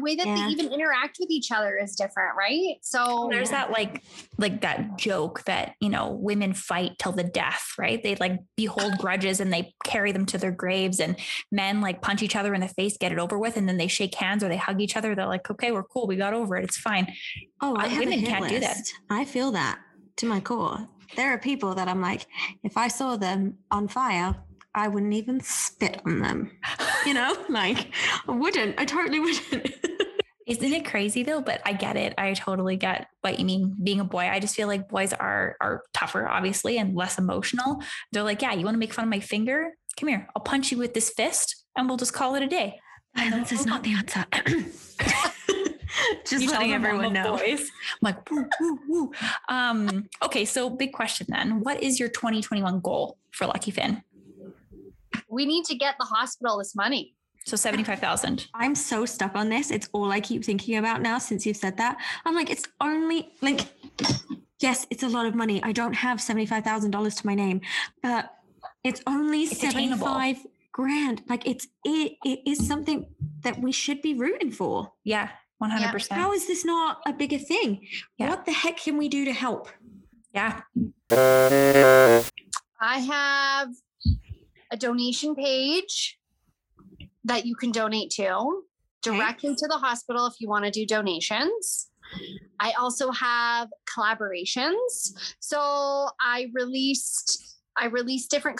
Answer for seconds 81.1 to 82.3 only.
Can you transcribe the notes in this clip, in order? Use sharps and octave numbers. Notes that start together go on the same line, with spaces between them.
A#2
C3
C#3
C#3
C3
A#2